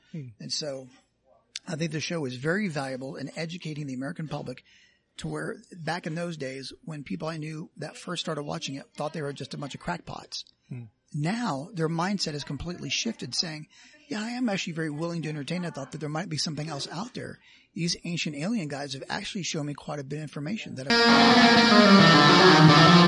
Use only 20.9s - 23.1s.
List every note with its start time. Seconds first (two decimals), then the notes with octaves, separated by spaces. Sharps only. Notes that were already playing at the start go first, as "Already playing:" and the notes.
Already playing: A#3
21.08 C#4
21.19 C4
21.31 B3
21.41 A#3
21.57 A#3
21.71 G#3
21.85 G3
21.99 E3
22.14 D3
22.29 F3
22.39 F#3
22.49 D#3
22.68 D3
22.77 E3
22.87 F3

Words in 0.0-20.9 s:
Hmm. And so I think the show is very valuable in educating the American public to where back in those days when people I knew that first started watching it thought they were just a bunch of crackpots. Hmm. Now their mindset has completely shifted saying, yeah, I am actually very willing to entertain. I thought that there might be something else out there. These ancient alien guys have actually shown me quite a bit of information that I